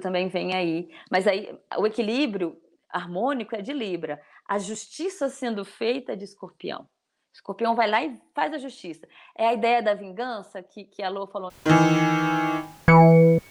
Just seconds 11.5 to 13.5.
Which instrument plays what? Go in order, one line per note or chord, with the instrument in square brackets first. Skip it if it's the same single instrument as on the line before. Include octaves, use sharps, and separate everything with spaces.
[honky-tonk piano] D#3 E3
[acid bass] E3 [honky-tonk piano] C#7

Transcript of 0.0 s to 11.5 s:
também vem aí. Mas aí o equilíbrio harmônico é de Libra. A justiça sendo feita é de Escorpião. Escorpião vai lá e faz a justiça. É a ideia da vingança que, que a Lô falou